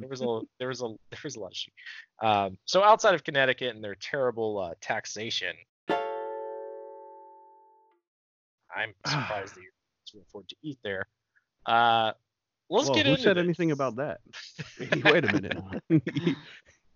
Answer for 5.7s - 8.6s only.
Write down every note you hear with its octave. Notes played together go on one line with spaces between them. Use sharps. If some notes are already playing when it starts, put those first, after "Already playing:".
F4 G4 A4 C#5 F5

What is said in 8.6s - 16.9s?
i'm surprised that you're able to afford to eat there uh let's get who into said this. anything about that? Wait a minute.